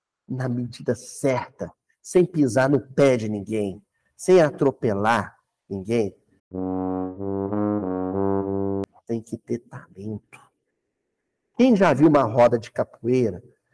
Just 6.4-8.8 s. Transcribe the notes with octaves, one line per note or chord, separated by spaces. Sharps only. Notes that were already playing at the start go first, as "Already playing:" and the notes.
F#2
G2
G#2
F#2
G2
G2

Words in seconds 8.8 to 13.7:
tem que ter talento. Quem já viu uma roda de capoeira,